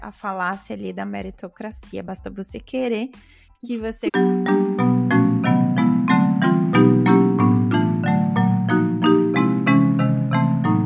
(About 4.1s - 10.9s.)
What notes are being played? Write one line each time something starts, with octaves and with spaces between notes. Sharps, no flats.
F#3 B3 D4 G4
G3 A#3 D4 G4
B2 F#3 B3
A#2 F3 A3 C#4 F#4
C3 D#3 F#3 B3
F3 G#3 B3 E4
D3 F#3 A3 C4
E3 G3 C4 F4
B2 F#3 B3 D#4 G4
F#3 A#3 C#4 E4 G4
A2 F#3 B3 D4
E3 A3 D4 F4
D3 F#3 A3
A#2 F#3 A#3
F3 A#3 D#4 F#4
F3 A#3 D#4 G4
C3 F3 G#3 C4 E4
C3 E3 G#3 C#4
C3 D#3 G#3
C3 E3 A3 C4
A2 F#3 A#3 D#4